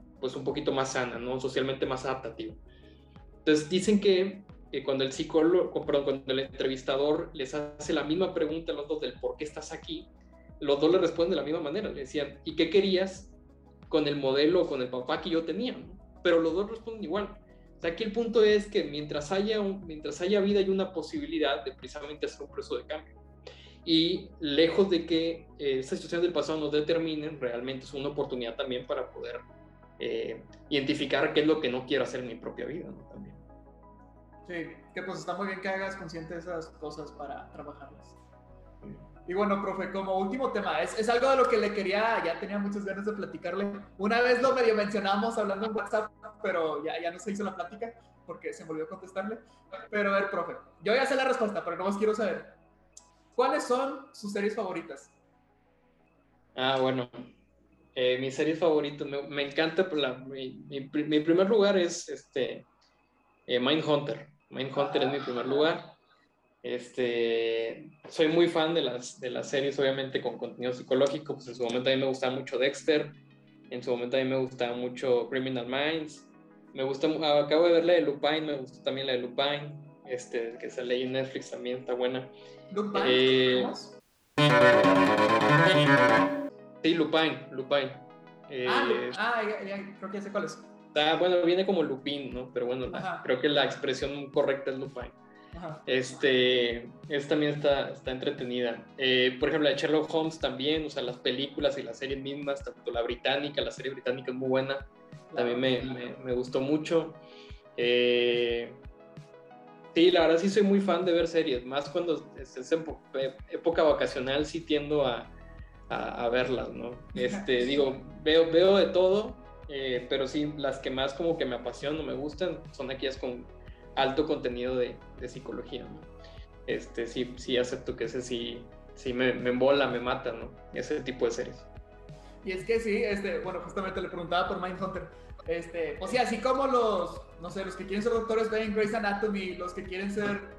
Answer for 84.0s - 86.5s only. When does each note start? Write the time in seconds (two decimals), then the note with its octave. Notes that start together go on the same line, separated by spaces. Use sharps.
84.38 D3
84.49 B2
84.61 B2
84.72 G#2
84.84 F#2
84.95 F#2
85.06 G#2
85.17 G#2
85.29 A2
85.41 G#2
85.49 D3
85.58 E3
85.66 F#3
85.74 D3
85.86 C#3
85.97 B2
86.09 A2
86.17 F#2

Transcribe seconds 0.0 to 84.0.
pues un poquito más sana, ¿no? Socialmente más adaptativa. Entonces dicen que cuando el psicólogo, perdón, cuando el entrevistador les hace la misma pregunta a los dos del por qué estás aquí, los dos le responden de la misma manera. Le decían, ¿y qué querías con el modelo, con el papá que yo tenía? Pero los dos responden igual. O sea, aquí el punto es que mientras haya, un, mientras haya vida hay una posibilidad de precisamente hacer un proceso de cambio. Y lejos de que eh, estas situaciones del pasado nos determinen, realmente es una oportunidad también para poder eh, identificar qué es lo que no quiero hacer en mi propia vida, ¿no? También. Sí, que pues está muy bien que hagas consciente de esas cosas para trabajarlas. Y bueno, profe, como último tema, es, es, algo de lo que le quería, ya tenía muchas ganas de platicarle. Una vez lo medio mencionamos hablando en WhatsApp, pero ya, ya no se hizo la plática porque se me olvidó contestarle. Pero a ver, profe, yo ya sé la respuesta, pero no más quiero saber. ¿Cuáles son sus series favoritas? Ah, bueno, eh, mis series favoritas, me, me encanta, pues, la, mi, mi, primer lugar es este, eh, Mindhunter. Mindhunter es mi primer lugar. Este, soy muy fan de las, de las series, obviamente, con contenido psicológico. Pues en su momento a mí me gustaba mucho Dexter. En su momento a mí me gustaba mucho Criminal Minds. Me gusta, acabo de ver la de Lupine, me gustó también la de Lupine. Este, que sale ahí en Netflix también, está buena. ¿Lupine? Eh,